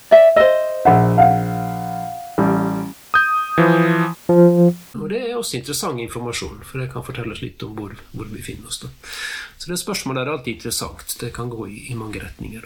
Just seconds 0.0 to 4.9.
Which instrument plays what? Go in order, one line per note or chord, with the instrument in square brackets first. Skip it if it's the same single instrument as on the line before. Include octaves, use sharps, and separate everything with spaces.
[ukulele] D5 E5
[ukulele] C5 D#5 [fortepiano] E6
[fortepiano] A#1 E5 [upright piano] F#5
[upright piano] F5 F#5
[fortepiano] A1 G3
[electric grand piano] D#6 G6
E3 F3
[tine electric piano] F3